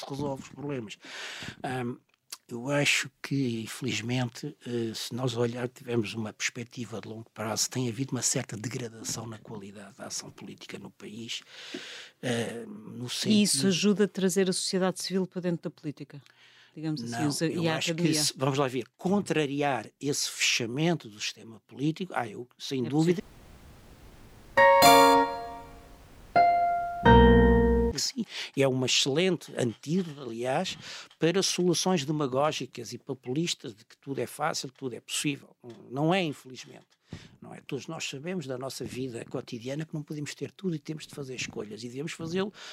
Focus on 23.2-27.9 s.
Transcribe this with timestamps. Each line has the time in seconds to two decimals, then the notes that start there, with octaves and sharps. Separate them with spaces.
24.57 C#5 A#5 A#6
24.82 C#4 A#4 F5 D6
26.36 F5
27.05 B1 A#3 A#5 G6